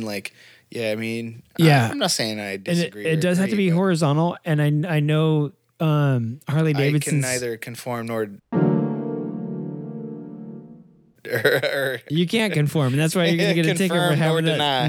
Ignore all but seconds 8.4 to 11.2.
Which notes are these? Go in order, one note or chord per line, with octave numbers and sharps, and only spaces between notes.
D3 E3 F#3 A3 A#3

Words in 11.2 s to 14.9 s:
Or, you can't conform, and that's why you're to get a ticket for having that